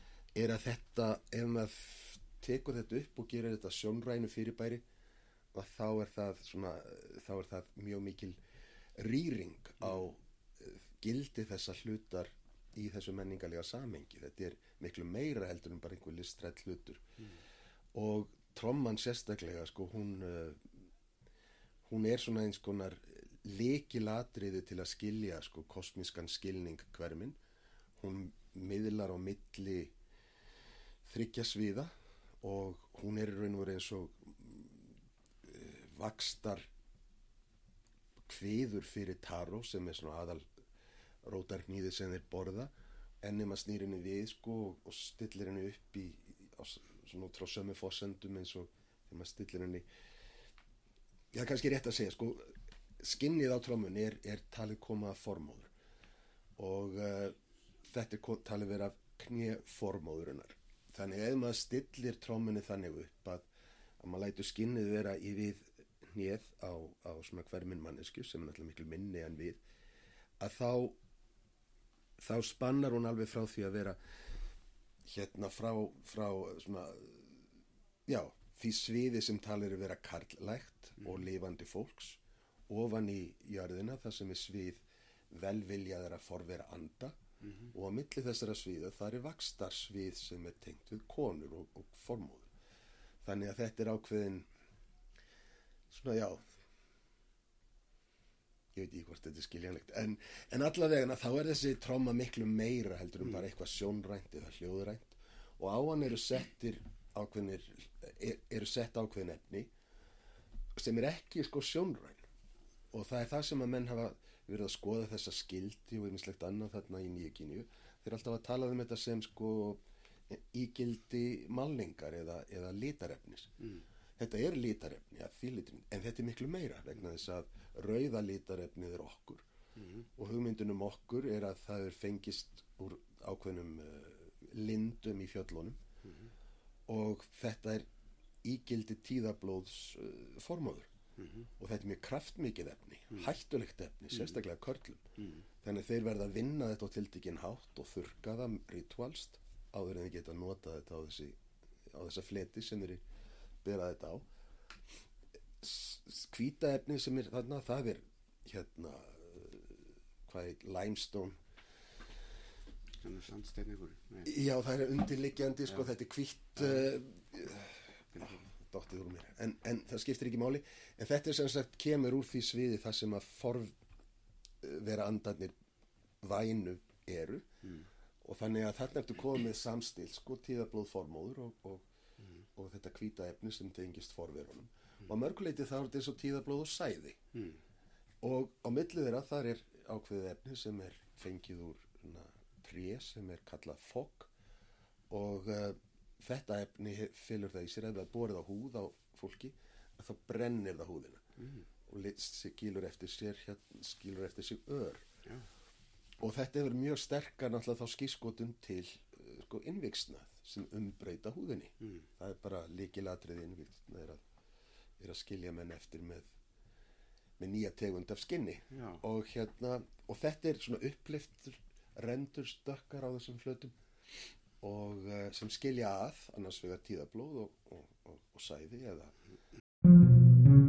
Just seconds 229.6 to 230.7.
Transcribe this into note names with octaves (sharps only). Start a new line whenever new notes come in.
F3
B2
C#3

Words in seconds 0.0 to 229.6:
er að þetta ef maður tekur þetta upp og gerir þetta sjónrænu fyrirbæri þá er það svona þá er það mjög mikil rýring á eh, gildi þessa hlutar í þessu menningalega samengi þetta er miklu meira heldur en bara einhver listrætt hlutur. Og tromman sérstaklega sko hún uh, hún er svona eins konar leikilatriði til að skilja sko kosmískan skilning hvermin hún miðlar á milli þryggja sviða og hún er raun og verið eins og uh, vakstar kviður fyrir taró sem er svona aðal rótarknýði sem þeir borða ennum að snýr henni við sko og stillir henni upp í, í á, svona út frá sömu fósendum eins og þegar maður stillir henni Já, kannski rétt að segja, sko, skinnið á trómun er, er talið koma af formóður og uh, þetta er talið vera af knjeformóðurinnar. Þannig ef maður stillir trómunni þannig upp að, að maður lætur skinnið vera í við hnið á, á svona hverminn mannesku sem er náttúrulega miklu minni en við, að þá, þá spannar hún alveg frá því að vera hérna frá, frá svona, já, því sviði sem talir að vera karlægt og lifandi fólks ofan í jörðina þar sem er svið velviljaðara forvera anda. Og á milli þessara sviða þar er vakstar svið sem er tengt við konur og, og formóður þannig að þetta er ákveðin svona já. Ég veit ekki hvort þetta er skiljanlegt en, en allavega þá er þessi tróma miklu meira heldur um bara eitthvað sjónrænt eða hljóðrænt. Og á hann eru settir ákveðnir er, eru sett ákveðin efni sem er ekki sko sjónræn. Og það er það sem að menn hafa verið að skoða þessa skildi og einmislegt annað þarna í nýju kynju þeir eru alltaf að tala um þetta sem sko ígildi malningar eða, eða litarefnis þetta er litarefni að því litin en þetta er miklu meira vegna þess að rauða litarefnið er okkur. Og hugmyndun um okkur er að það er fengist úr ákveðnum uh, lindum í fjöllunum. Og þetta er ígildi tíðablóðs uh, formóður og þetta er mjög kraftmikið efni hættulegt efni, sérstaklega körlum. Þannig að þeir verða að vinna þetta á tildikinn hátt og þurka það ritualst áður en þeir geta að nota þetta á þessi á þessa fleti sem þeir bera þetta á. Kvíta efni sem er þarna það er hérna hvað er limestone. Nei, já það er undirliggjandi sko þetta er kvítt uh, dottið úr mér. En, en það skiptir ekki máli. En þetta er sem sagt kemur úr því sviði þar sem að forv eh, vera andarnir vænu eru. Og þannig að þarna ertu komið samstil sko tíðablóð formóður og, og, og þetta hvíta efni sem tengist forverunum og að mörguleiti þá er þetta eins og tíðablóð og sæði Mm. og á milli þeirra þar er ákveðið efni sem er fengið úr tré sem er kallað fokk og uh, þetta efni felur það í sér ef það er borið á húð á fólki þá brennir það húðina Mm. og skilur eftir sér hérna, skilur eftir sig ör Já. og þetta hefur mjög sterkar náttúrulega þá skískotun til uh, sko, innviksnað sem umbreyta húðinni. Mm. það er bara líkilatrið innviksnað er að, er að skilja menn eftir með með nýja tegund af skinni. Og hérna og þetta er svona uppliftur rendur stökkar á þessum flutum og uh, sem skilja að annars vegar tíðablóð og, og, og, sæði eða,